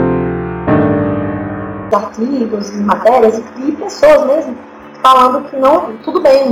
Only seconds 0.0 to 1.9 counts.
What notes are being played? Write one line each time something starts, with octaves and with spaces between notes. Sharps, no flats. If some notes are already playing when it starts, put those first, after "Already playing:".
Already playing: D2 C3 F3 C4
A1 G2 D#3 A3 D4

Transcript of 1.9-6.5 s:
artigos, matérias e pessoas mesmo falando que não, tudo bem,